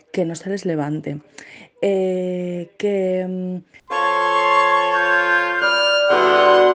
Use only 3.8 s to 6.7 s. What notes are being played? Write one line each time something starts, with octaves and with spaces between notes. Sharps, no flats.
F3 A4 C#5 F5 C6 C#6
F4 G6
D5 B5 F6
E2 G2 D3 E4 F#4 D5 F#5 C6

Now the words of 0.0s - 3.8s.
que no se les levante. Que mm,